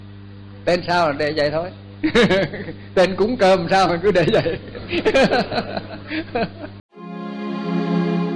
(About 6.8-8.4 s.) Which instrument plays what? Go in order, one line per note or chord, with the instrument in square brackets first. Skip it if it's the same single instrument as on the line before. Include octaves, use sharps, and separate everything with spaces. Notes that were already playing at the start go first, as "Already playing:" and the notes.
[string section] F3 G#3 C#4 F4 G#4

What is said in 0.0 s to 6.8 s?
Tên sao là để vậy thôi tên cúng cơm sao mà cứ để vậy?